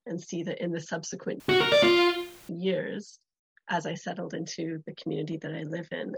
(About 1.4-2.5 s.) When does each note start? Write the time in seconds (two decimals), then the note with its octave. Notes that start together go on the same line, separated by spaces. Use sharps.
1.49 F#4
1.60 A#4
1.72 D5
1.83 F4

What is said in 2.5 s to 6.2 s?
years, as I settled into the community that I live in